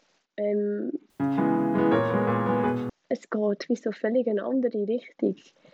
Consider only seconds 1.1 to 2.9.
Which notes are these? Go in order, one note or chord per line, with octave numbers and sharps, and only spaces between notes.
C#3
E3 G#3 B3
C#3
E3 G#3 B3
A#2 A#4 C#5
G#3 B3
A#2
G#3 B3
B2 G#4 B4